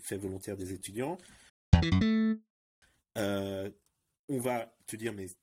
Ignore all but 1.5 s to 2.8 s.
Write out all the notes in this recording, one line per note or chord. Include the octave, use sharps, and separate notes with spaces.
E2
E3
F#2
A3